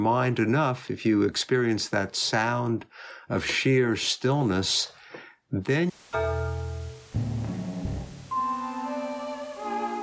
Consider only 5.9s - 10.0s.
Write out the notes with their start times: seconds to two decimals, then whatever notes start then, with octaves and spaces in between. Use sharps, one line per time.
6.13 E2 B2 A4 E5 A#5 F6
7.14 D2 A2 C#3 B3
7.46 F3 F#3 C#4
7.85 C2 G2 C#3
8.31 B3 C4 A5 C6
8.86 D5
9.59 A#3 D4 F4 G#4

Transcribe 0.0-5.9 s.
mind enough, if you experience that sound of sheer stillness, then